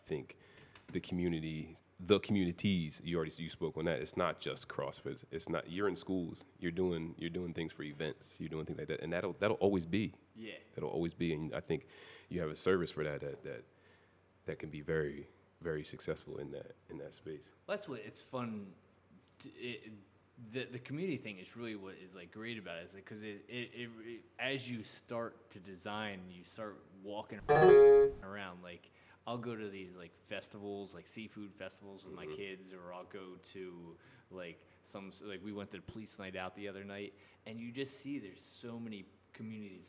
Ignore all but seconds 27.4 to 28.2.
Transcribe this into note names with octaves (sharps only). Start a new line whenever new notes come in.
D3
D#3
F#3
C#3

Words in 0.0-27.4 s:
think the community. The communities you already you spoke on that. It's not just CrossFit. It's not you're in schools. You're doing you're doing things for events. You're doing things like that, and that'll that'll always be yeah it'll always be and i think you have a service for that that that, that can be very very successful in that in that space that's what it's fun to, it, the, the community thing is really what is like great about it is because it, it, it, it as you start to design you start walking